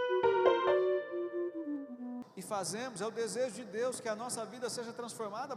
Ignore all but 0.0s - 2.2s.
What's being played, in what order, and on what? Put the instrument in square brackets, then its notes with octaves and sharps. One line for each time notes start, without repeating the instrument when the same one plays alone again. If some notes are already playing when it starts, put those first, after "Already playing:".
Already playing: [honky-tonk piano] B4
[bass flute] F#4
[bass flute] G4 [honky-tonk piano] A#4
[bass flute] F#4
[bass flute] F4 [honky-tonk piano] C5
[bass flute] F#4 [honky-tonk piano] D5
[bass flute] F4
F4
E4
D4
C#4
B3
B3